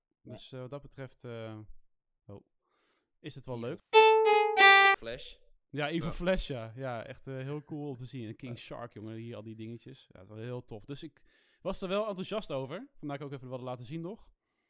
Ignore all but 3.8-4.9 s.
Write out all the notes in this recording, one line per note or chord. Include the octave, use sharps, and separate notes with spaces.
A4
G#4
G4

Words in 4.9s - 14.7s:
Flash. Ja, Evil Ja. Flash, ja. Ja, echt eh, heel cool om te zien. En King Shark, jongen, hier al die dingetjes. Ja, het was heel tof. Dus ik was er wel enthousiast over. Vandaar dat ik ook even wilde laten zien nog.